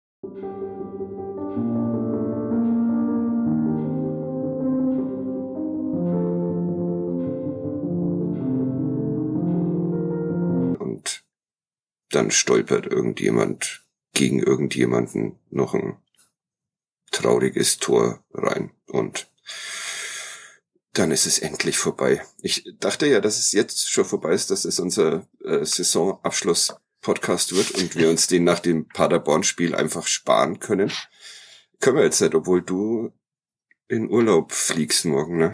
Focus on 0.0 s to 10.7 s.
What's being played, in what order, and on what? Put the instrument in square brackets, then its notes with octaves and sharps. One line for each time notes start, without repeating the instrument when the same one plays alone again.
[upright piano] G3
G4
G4
G3
G4
G4
D4
A#2
D4
A3
A3
D4
A#3
D4
D4
A#3
A#3
D#3
G4
C4
G4
C4
D3
C4
C4
G3
C4
G3
D#4
C4
F3
A4
A4
F3
F3
A4
C4
D3
D3
D3
F3
D3
A3
C3
A3
D#3
A3
D#3
F3
G4
A#4
A#4
A#4
F3
C3